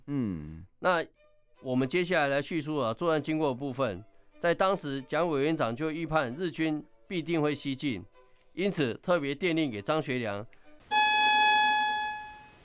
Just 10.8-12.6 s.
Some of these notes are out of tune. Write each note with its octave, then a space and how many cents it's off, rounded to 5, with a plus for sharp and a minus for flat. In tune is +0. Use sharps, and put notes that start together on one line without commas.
G#5 +35